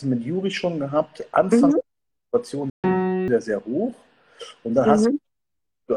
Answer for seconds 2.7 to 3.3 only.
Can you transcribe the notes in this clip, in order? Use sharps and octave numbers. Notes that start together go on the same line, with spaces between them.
F#3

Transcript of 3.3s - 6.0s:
sehr, sehr hoch. Und dann mhm. hast du